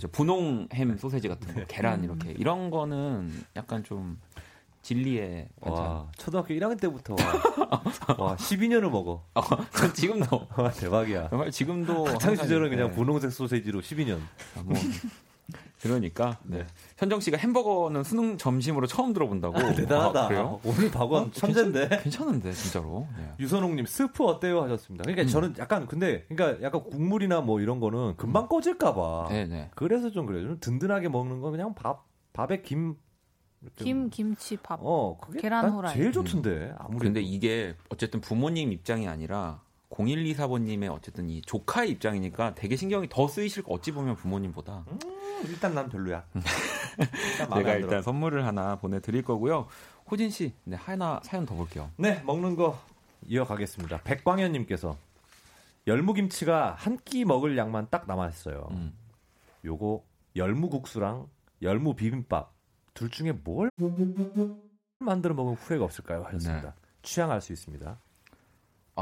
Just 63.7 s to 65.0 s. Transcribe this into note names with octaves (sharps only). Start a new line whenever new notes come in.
F3
F#3
G3
G#3